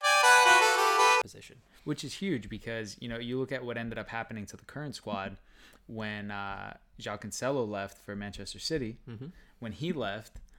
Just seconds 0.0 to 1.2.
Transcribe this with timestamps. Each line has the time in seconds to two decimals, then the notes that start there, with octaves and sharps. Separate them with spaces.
0.03 D5 G5 G#5
0.23 B4 F#5 A5
0.45 F4 F#4 B4
0.61 A4
0.77 G4
0.98 G4 A4 B4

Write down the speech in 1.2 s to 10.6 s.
position. which is huge because you know you look at what ended up happening to the current squad when uh, João Cancelo left for Manchester City. When he left,